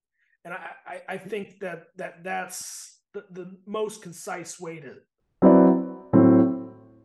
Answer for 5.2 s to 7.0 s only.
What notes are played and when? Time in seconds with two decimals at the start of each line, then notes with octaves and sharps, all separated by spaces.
5.42 F#3 C4 E4 B4 D5
6.13 A2 F#3 C4